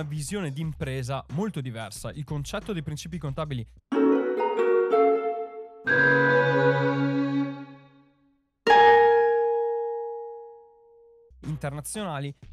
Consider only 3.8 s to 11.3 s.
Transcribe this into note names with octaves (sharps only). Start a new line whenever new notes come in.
C#4 D#4 F#4 A4
F#4 B4
G#4 B4 A#5
F#4 A#4
C#4 A4 F5
A4
C#3 A#3 E4 B4 G6 G#6
C#4
A#4 G#5